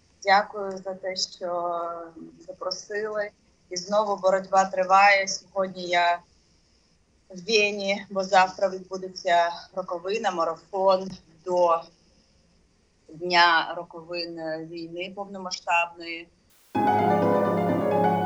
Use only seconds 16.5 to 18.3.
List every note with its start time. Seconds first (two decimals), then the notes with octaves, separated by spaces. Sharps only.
16.75 G#2 G#5
16.87 F#5
16.99 F3 G#3 F5
17.10 D5
17.22 G#2 B4
17.34 D5
17.45 F3 G#3 D5
17.57 F5
17.69 G#2 D5
17.81 C#5
17.91 F3 G#3 G#5
18.04 F#5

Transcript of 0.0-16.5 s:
дякую за те, що запросили. І знову боротьба триває. Сьогодні я в Вені, бо завтра відбудеться роковина, марафон до дня роковин війни повномасштабної,